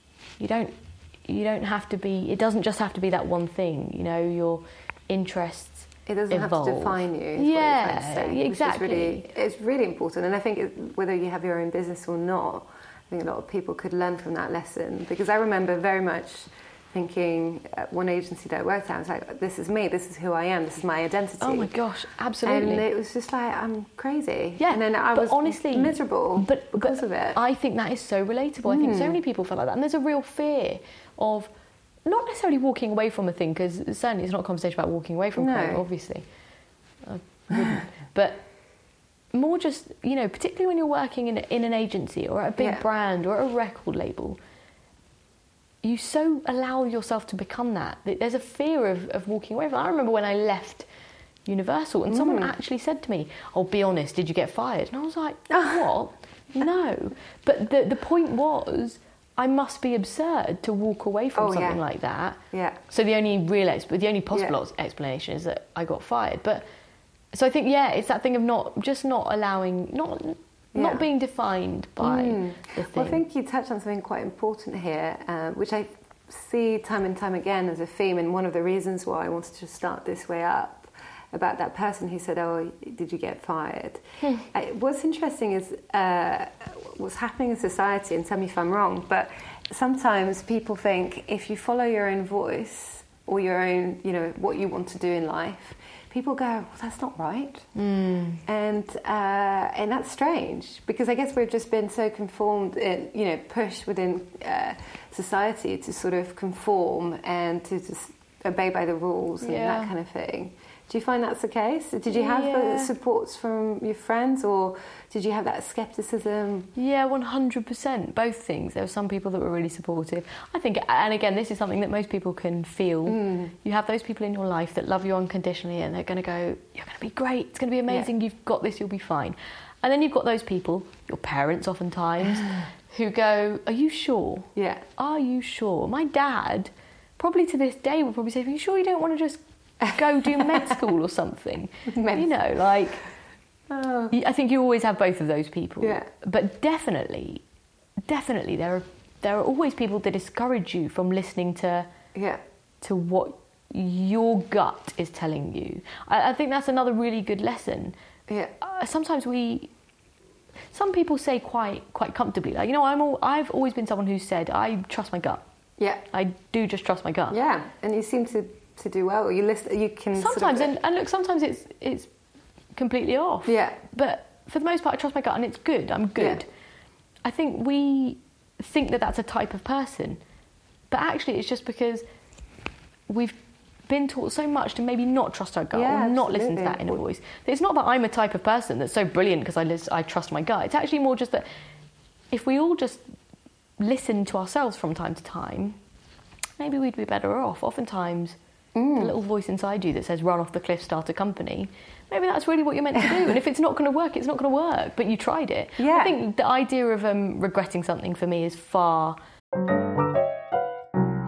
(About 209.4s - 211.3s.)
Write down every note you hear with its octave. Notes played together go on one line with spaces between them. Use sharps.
F#3 C5
G2 A3 C#5 D#6 A#6
D3 B4 A#5 D6 E6
C#5 D#5 E5 G5
B4 C#5 F5 F#5
C2 F#3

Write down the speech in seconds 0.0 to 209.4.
you don't, you don't have to be. It doesn't just have to be that one thing. You know, your interests. It doesn't evolve. have to define you. Is what Yeah, you're trying to say, exactly. really, it's really important, and I think it, whether you have your own business or not, I think a lot of people could learn from that lesson. Because I remember very much thinking at one agency that I worked at, I was like, "This is me. This is who I am. This is my identity." Oh my gosh, absolutely. And it was just like I'm crazy. Yeah, and then I was honestly miserable but, because but of it. I think that is so relatable. I think so mm. many people feel like that, and there's a real fear of not necessarily walking away from a thing because certainly it's not a conversation about walking away from No. Crave, obviously. But more just you know, particularly when you're working in in an agency or a big Yeah. brand or a record label. You so allow yourself to become that. There's a fear of, of walking away from. I remember when I left Universal and someone mm. actually said to me, "Oh, be honest, did you get fired?" And I was like, "What? no." But the the point was, I must be absurd to walk away from Oh, yeah. something like that. Yeah. So the only real, ex- the only possible Yeah. explanation is that I got fired. But so I think, yeah, it's that thing of not just not allowing, not Yeah. not being defined by the thing. Well, I think you touched on something quite important here, uh, which I see time and time again as a theme, and one of the reasons why I wanted to start this way up about that person who said, "Oh, did you get fired?" Hmm. Uh, what's interesting is uh, what's happening in society, and tell me if I'm wrong, but sometimes people think if you follow your own voice or your own, you know, what you want to do in life. People go, well, that's not right, Hmm. and uh, and that's strange because I guess we've just been so conformed, in, you know, pushed within uh, society to sort of conform and to just obey by the rules and Yeah. that kind of thing. Do you find that's the case? Did you have Yeah. supports from your friends, or did you have that skepticism? Yeah, one hundred percent. Both things. There were some people that were really supportive. I think, and again, this is something that most people can feel. Hmm. You have those people in your life that love you unconditionally, and they're going to go, "You're going to be great. It's going to be amazing. You've got this. You'll be fine." And then you've got those people, your parents, oftentimes, who go, "Are you sure? Yeah. Are you sure?" My dad, probably to this day, will probably say, "Are you sure you don't want to just go do med school or something?" Med you know, like. Oh. I think you always have both of those people. Yeah. But definitely, definitely, there are there are always people that discourage you from listening to Yeah. to what your gut is telling you. I, I think that's another really good lesson. Yeah. Uh, sometimes we, some people say quite quite comfortably, like you know, I'm all, I've always been someone who said I trust my gut. Yeah. I do just trust my gut. Yeah. And you seem to, to do well. You list. You can sort of- Sometimes, and, and look, sometimes it's it's completely off. Yeah. But for the most part, I trust my gut, and it's good. I'm good. Yeah. I think we think that that's a type of person, but actually, it's just because we've been taught so much to maybe not trust our gut Yeah, or not listen to that inner voice. It's not that I'm a type of person that's so brilliant because I lis- I trust my gut. It's actually more just that if we all just listen to ourselves from time to time, maybe we'd be better off. Oftentimes, Mm. the little voice inside you that says "run off the cliff, start a company," maybe that's really what you're meant to do. and if it's not going to work, it's not going to work. But you tried it. Yeah. I think the idea of um, regretting something for me is far